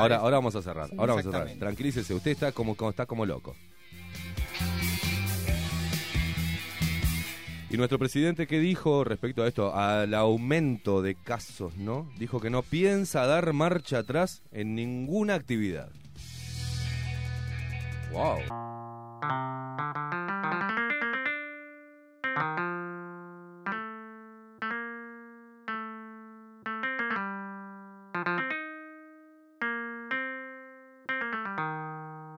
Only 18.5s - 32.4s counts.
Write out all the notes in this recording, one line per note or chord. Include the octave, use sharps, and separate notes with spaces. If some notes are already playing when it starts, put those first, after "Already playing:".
Already playing: A#2
D3
C3
D3
D3
F3
G3
D#3
F3
G3
A3
A#3
D4
A#3
C4
D4
C4
D3
D#3
F3
G3
A3
A3
A#3
A3
A3
C4
A#3
A3
G3
F3
F3
C4
D#4
A#3
C4
C4
A#3
A3
G3
D#3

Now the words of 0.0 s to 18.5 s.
Ahora, ahora vamos a cerrar. Sí, ahora vamos a cerrar. Tranquilícese, usted está como, como- está como loco. Y nuestro presidente, ¿qué dijo respecto a esto? Al aumento de casos, ¿no? Dijo que no piensa dar marcha atrás en ninguna actividad. Wow,